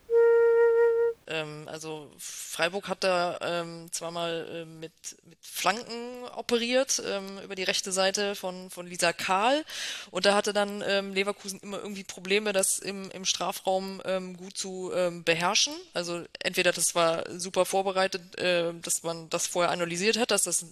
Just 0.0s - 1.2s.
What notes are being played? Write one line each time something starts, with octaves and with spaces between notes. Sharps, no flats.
A#4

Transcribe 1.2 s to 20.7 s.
Ähm, also Freiburg hat da ähm, zweimal äh, mit, mit Flanken operiert ähm, über die rechte Seite von, von Lisa Kahl und da hatte dann ähm, Leverkusen immer irgendwie Probleme, das im, im Strafraum ähm, gut zu ähm, beherrschen. Also entweder das war super vorbereitet, äh, dass man das vorher analysiert hat, dass das